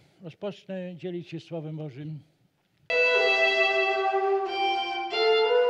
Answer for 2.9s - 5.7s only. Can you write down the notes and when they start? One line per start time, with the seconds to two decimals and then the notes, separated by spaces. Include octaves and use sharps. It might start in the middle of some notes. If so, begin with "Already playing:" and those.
Already playing: B4 E5
3.15 G4
4.46 F4 G5
5.11 A4 F5
5.45 B4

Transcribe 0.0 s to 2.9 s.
rozpocznę dzielić się Słowem Bożym,